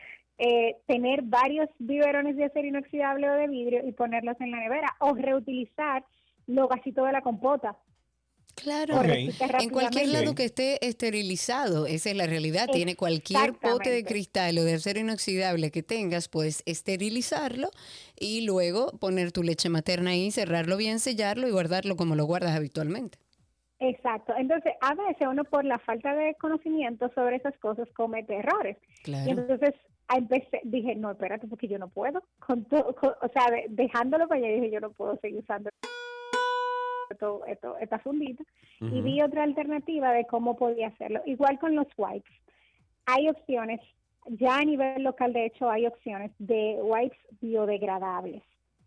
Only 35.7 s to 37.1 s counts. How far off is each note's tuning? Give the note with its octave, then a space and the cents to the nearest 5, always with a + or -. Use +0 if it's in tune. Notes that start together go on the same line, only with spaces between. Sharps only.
B4 -35
B4 +0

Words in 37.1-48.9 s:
esto, esto, esta fundita. Y vi otra alternativa de cómo podía hacerlo. Igual con los wipes. Hay opciones, ya a nivel local, de hecho, hay opciones de wipes biodegradables.